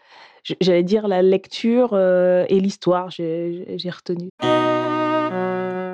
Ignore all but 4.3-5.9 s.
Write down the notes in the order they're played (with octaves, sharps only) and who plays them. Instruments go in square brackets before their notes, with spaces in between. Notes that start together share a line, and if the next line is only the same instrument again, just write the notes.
[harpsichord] B2 [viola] D#4
[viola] D#4
F#3